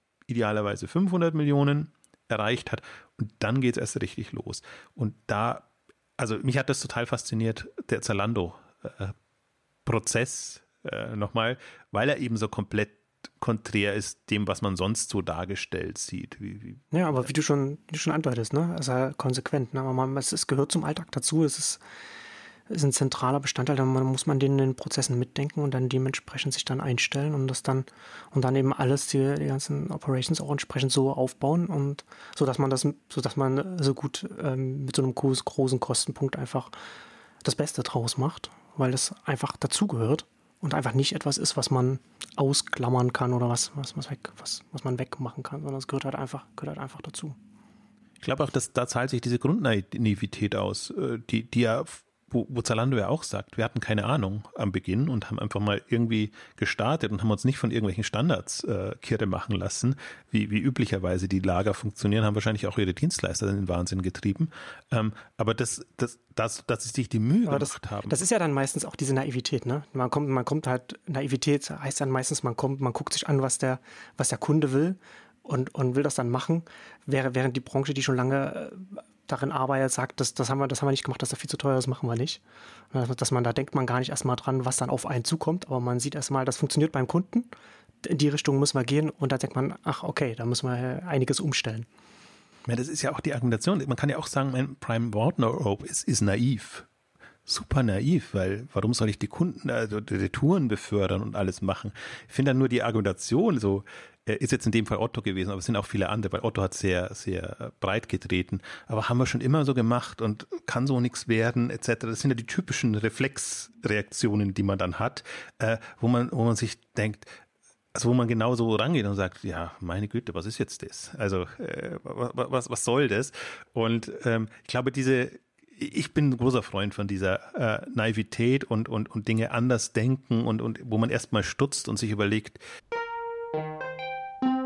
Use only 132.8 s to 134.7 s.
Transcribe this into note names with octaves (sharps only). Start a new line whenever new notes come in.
A#4
D#3
C5
G5
C4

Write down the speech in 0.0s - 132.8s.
idealerweise 500 Millionen erreicht hat. Und dann geht es erst richtig los. Und da, also mich hat das total fasziniert, der Zalando-Prozess äh, nochmal, weil er eben so komplett konträr ist dem, was man sonst so dargestellt sieht. Wie, wie ja, aber wie du schon, wie du schon andeutest, ne, ist ja konsequent. Ne? Man, es, es gehört zum Alltag dazu. Es ist, ist ein zentraler Bestandteil. Da muss man den in den Prozessen mitdenken und dann dementsprechend sich dann einstellen und das dann und dann eben alles die, die ganzen Operations auch entsprechend so aufbauen und so dass man das, so dass man so gut ähm, mit so einem großen Kostenpunkt einfach das Beste draus macht, weil das einfach dazugehört und einfach nicht etwas ist, was man ausklammern kann oder was, was, was, weg, was, was man wegmachen kann, sondern es gehört halt einfach, gehört halt einfach dazu. Ich glaube auch, dass da zahlt sich diese Grundnaivität aus, äh, die, die ja wo, wo Zalando ja auch sagt, wir hatten keine Ahnung am Beginn und haben einfach mal irgendwie gestartet und haben uns nicht von irgendwelchen Standards äh, Kirre machen lassen, wie, wie üblicherweise die Lager funktionieren, haben wahrscheinlich auch ihre Dienstleister in den Wahnsinn getrieben. Ähm, aber das, das, das, dass sie sich die Mühe aber gemacht das, haben. Das ist ja dann meistens auch diese Naivität, ne? Man kommt, man kommt halt, Naivität heißt dann meistens, man kommt, man guckt sich an, was der, was der Kunde will und, und will das dann machen, während, während die Branche, die schon lange äh, darin arbeitet, sagt, das, das, haben wir, das haben wir nicht gemacht, das ist viel zu teuer, das machen wir nicht. Dass man da denkt man gar nicht erstmal dran, was dann auf einen zukommt, aber man sieht erstmal, das funktioniert beim Kunden, in die Richtung müssen wir gehen und da denkt man, ach okay, da müssen wir einiges umstellen. Ja, das ist ja auch die Argumentation. Man kann ja auch sagen, mein Prime Warner Rope ist, ist naiv super naiv, weil warum soll ich die Kunden, also die Touren befördern und alles machen? Ich finde dann nur die Argumentation so, äh, ist jetzt in dem Fall Otto gewesen, aber es sind auch viele andere, weil Otto hat sehr, sehr breit getreten. Aber haben wir schon immer so gemacht und kann so nichts werden, etc. Das sind ja die typischen Reflexreaktionen, die man dann hat, äh, wo man, wo man sich denkt, also wo man genau so rangeht und sagt, ja, meine Güte, was ist jetzt das? Also äh, was, was soll das? Und ähm, ich glaube, diese ich bin ein großer Freund von dieser äh, Naivität und, und, und Dinge anders denken und, und wo man erstmal stutzt und sich überlegt,